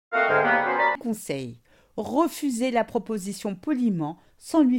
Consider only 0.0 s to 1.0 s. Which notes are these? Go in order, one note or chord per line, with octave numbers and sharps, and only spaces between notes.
A3 A#3 C4 F#4 D#5 F5
C#2 G#2 D3 G#3 F5 G5
F#3 G3 A#3 B3
B3 C#4 F#4 C5
A#4 C#5 D5 B5